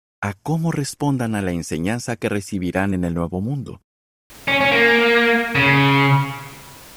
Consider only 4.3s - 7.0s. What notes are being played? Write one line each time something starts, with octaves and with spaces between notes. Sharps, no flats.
C#4
C#4
A#3
C#3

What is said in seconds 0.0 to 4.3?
a cómo respondan a la enseñanza que recibirán en el nuevo mundo.